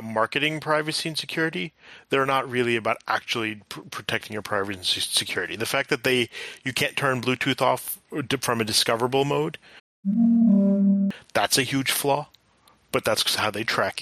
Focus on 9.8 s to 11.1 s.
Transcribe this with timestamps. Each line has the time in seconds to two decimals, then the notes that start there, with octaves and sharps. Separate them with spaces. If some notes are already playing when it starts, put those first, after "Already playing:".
10.05 G3
10.14 A#3
10.44 G3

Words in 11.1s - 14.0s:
that's a huge flaw. But that's how they track